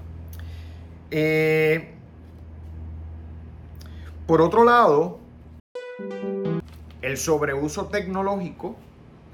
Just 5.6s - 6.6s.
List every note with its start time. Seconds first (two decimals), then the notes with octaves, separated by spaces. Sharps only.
5.75 B4
5.99 G3
6.11 G4
6.22 G3
6.45 E3 G#3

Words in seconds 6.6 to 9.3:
el sobreuso tecnológico